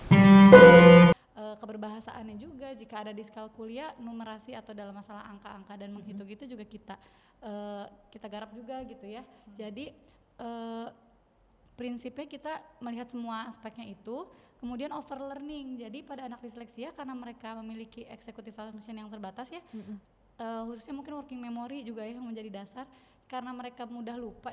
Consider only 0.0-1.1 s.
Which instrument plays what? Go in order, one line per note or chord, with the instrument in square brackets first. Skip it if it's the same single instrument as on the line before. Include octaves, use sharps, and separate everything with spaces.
[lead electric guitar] G3
[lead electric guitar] F3 C5 [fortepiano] B4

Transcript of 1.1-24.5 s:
eh, keberbahasaannya juga. Jika ada diskalkulia, numerasi atau dalam masalah angka-angka dan menghitung itu juga kita eh, kita garap juga gitu ya. Jadi eh, prinsipnya kita melihat semua aspeknya itu, kemudian overlearning. Jadi pada anak disleksia karena mereka memiliki executive function yang terbatas ya, eh, khususnya mungkin working memory juga ya yang menjadi dasar, karena mereka mudah lupa.